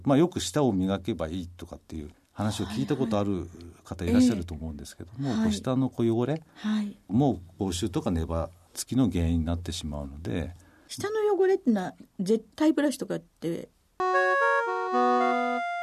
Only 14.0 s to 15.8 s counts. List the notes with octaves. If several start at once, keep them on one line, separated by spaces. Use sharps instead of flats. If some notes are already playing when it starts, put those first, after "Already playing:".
Already playing: F#4
C#5
A#4
F#4
B3
F5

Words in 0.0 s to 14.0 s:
まあよく舌を磨けばいいとかっていう話を聞いたことある方いらっしゃると思うんですけども、はいはい、舌の汚れ、はい、もう口臭とかネバ付きの原因になってしまうので。下の汚れってのは、絶対ブラシとかって、